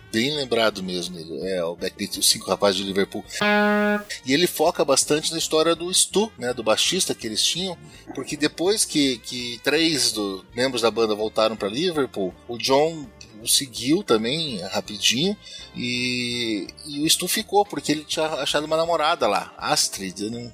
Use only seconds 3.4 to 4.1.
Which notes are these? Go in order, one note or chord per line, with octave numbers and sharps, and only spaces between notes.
G#3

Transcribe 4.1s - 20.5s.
E ele foca bastante na história do Stu, né? Do baixista que eles tinham. Porque depois que, que três dos membros da banda voltaram para Liverpool, o John o seguiu também rapidinho e, e o Stu ficou porque ele tinha achado uma namorada lá, Astrid, eu não,